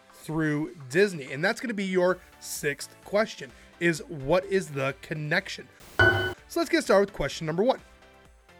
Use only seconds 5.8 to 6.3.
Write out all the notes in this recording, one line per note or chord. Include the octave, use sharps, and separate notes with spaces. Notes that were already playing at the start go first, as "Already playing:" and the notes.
F#6